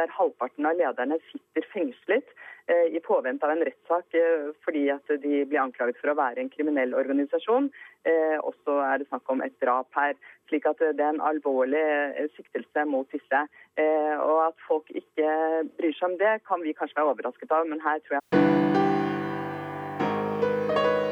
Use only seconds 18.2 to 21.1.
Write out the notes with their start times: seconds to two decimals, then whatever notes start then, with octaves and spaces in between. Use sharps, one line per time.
18.32 G1 G2 E3 B4
18.75 G4
20.00 G#1 G#2 D#3 A#4
20.42 B4
20.69 D#5
20.76 C#5
20.84 B4